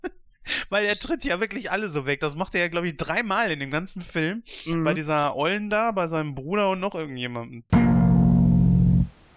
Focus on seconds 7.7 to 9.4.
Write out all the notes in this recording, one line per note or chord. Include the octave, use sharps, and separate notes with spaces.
F1 A#1 A#2 A#3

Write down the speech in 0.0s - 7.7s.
Weil er tritt ja wirklich alle so weg. Das macht er ja, glaube ich, dreimal in dem ganzen Film. Mhm. Bei dieser Ollen da, bei seinem Bruder und noch irgendjemandem.